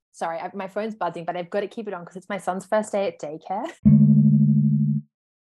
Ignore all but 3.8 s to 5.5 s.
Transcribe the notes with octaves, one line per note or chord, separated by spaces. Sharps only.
D3 G#3 A3